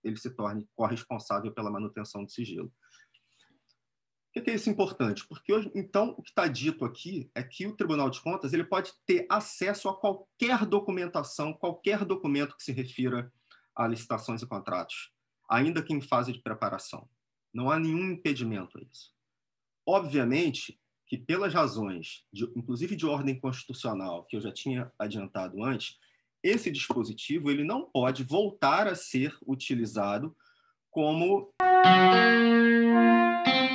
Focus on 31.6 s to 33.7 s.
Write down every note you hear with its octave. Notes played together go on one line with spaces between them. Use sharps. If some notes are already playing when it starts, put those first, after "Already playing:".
Already playing: F#4
F#3
A#3
F4
C4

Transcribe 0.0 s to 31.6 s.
ele se torne corresponsável pela manutenção do sigilo. Por que é isso importante? Porque, hoje, então, o que está dito aqui é que o Tribunal de Contas ele pode ter acesso a qualquer documentação, qualquer documento que se refira a licitações e contratos, ainda que em fase de preparação. Não há nenhum impedimento a isso. Obviamente que, pelas razões, de, inclusive de ordem constitucional, que eu já tinha adiantado antes, esse dispositivo ele não pode voltar a ser utilizado como